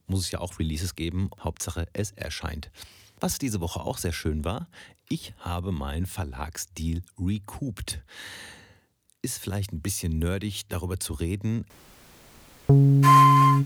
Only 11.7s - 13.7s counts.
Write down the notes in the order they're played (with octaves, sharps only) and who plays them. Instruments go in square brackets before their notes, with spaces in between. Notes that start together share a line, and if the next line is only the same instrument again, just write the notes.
[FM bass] C#3
[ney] C6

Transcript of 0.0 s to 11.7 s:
muss es ja auch Releases geben. Hauptsache, es erscheint. Was diese Woche auch sehr schön war, ich habe meinen Verlagsdeal recouped. ist vielleicht ein bisschen nerdig, darüber zu reden.